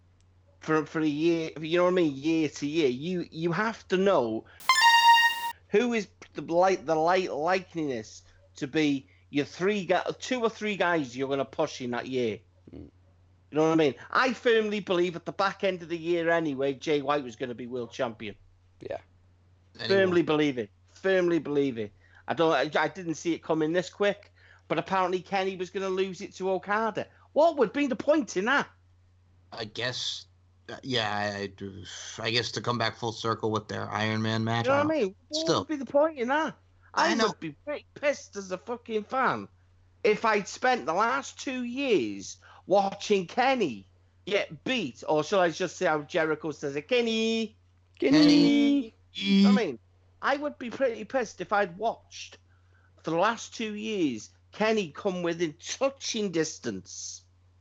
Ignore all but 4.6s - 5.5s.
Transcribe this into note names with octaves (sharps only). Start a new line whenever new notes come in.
C6
A6
A#5